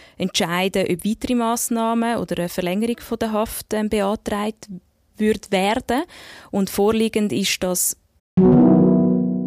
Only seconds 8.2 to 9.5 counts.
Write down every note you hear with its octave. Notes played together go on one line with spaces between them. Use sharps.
F#3
B3
D#3
E4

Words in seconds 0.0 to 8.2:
entscheiden, ob weitere Massnahmen oder eine Verlängerung von der Haft ähm, beantragt würde werden. Und vorliegend ist das